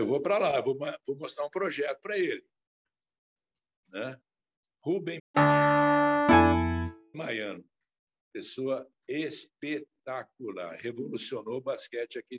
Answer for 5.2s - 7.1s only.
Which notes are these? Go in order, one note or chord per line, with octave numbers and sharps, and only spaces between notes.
D2 D4
F2 B3 E4 A4 G#5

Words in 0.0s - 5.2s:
eu vou para lá, vou, mostrar um projeto para ele. Né? Rubem